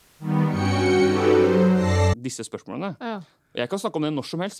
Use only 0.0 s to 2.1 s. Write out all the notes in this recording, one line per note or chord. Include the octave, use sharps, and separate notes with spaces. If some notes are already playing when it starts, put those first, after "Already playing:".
D#3 G3 B3
G2 C#4 F#4 G5 C#7
C#4 D#4 F#4 G4 A4 B4
F#3 C5
F#2 A4 D5 A5 A#6 C7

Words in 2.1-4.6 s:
Disse spørsmålene. Ja. Jeg kan snakke om det når som helst.